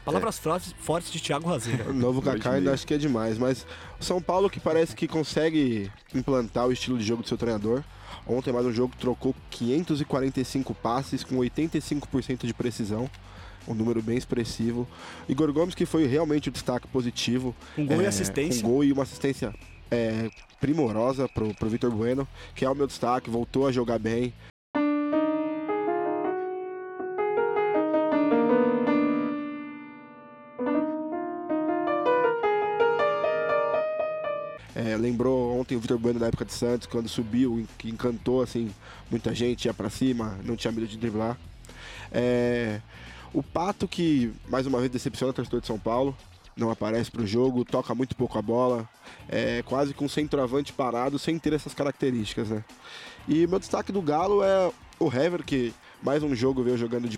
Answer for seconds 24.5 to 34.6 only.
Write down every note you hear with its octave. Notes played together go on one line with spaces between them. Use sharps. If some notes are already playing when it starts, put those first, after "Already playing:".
D4
D#4
G#4
F4
D#4
F#4
F#4
G#4
A#4
G#4
D#4
D#4
D4
A#3
B3
D4
B3
D4
D#4
F4
D#4
F4
D5
B4
A#4
G#4
G#4
A#4
D5
D#5
D5
D#5
D#5
D5